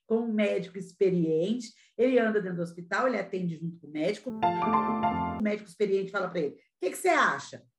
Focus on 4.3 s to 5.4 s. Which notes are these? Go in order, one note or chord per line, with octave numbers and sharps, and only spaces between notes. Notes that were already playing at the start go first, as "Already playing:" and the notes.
Already playing: A3
F3 F5 A5
A3 D6
A5 C6
A3
F5 A5
F2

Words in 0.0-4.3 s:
Com um médico experiente. Ele anda dentro do hospital, ele atende junto com o médico.